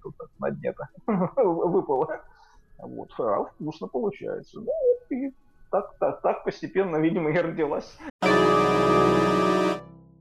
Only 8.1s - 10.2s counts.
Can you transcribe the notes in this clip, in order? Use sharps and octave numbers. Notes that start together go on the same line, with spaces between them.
C2 E3 F#3 D#4 E4 G#4 D5